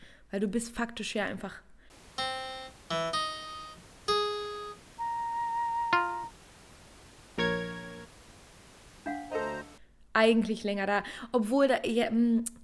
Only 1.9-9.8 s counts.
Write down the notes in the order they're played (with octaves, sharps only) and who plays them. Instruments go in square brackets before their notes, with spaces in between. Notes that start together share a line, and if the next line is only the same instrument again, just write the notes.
[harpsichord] C4
E3
D#4
G#4
[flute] A#5
[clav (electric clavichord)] F4
[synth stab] A#1 A#4 C#5 G#6
[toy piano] D4 F5 F#5
[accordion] D2 C5 A#5 [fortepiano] A4 D#5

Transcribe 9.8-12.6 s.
eigentlich länger da. Obwohl da, ja, mh,